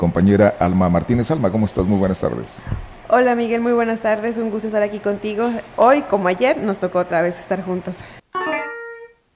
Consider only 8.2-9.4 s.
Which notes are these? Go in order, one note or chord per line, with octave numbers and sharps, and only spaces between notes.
F#4
A4
D#4
D4
A#4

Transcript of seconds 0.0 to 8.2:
compañera Alma Martínez. Alma, ¿cómo estás? Muy buenas tardes. Hola Miguel, muy buenas tardes. Un gusto estar aquí contigo. Hoy, como ayer, nos tocó otra vez estar juntos.